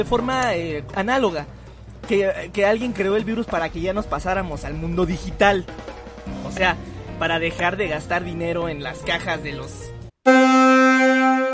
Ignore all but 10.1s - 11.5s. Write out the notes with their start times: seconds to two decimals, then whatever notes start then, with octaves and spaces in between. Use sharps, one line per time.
10.27 C4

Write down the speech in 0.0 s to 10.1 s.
forma eh, análoga. Que, que, alguien creó el virus para que ya nos pasáramos al mundo digital. O sea, para dejar de gastar dinero en las cajas de los